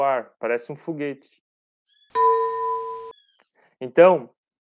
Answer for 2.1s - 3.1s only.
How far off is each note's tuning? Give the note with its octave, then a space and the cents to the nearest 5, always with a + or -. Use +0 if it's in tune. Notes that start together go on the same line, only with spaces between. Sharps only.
A#4 -45 B5 +20